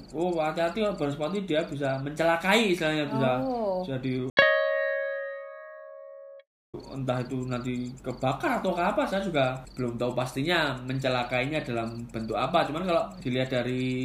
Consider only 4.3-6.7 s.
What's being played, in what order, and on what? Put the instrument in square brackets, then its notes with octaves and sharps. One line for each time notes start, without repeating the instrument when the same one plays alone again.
[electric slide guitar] C#5 D#5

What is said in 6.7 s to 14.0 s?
entah itu nanti kebakar atau ke apa saya juga belum tahu pastinya mencelakainya dalam bentuk apa cuman kalau dilihat dari